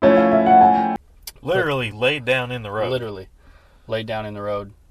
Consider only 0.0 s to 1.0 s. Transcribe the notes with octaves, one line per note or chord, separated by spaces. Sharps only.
F3 A3 C#4 E4 C#5
F5
E5
F#5
G#5
G5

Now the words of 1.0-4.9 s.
literally laid down in the road. Literally laid down in the road.